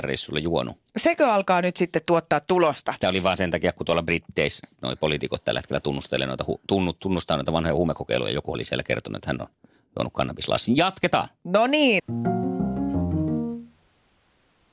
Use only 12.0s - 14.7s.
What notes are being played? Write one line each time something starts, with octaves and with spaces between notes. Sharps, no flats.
A#2
F#3 F5
C4
C2
C#4
F2
D#3
A#3